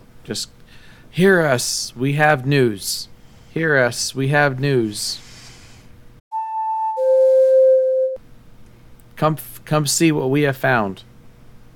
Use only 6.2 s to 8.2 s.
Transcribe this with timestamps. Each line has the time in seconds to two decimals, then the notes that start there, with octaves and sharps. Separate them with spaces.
6.32 A5
6.97 C5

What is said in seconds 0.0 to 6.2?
just hear us. We have news. Hear us. We have news.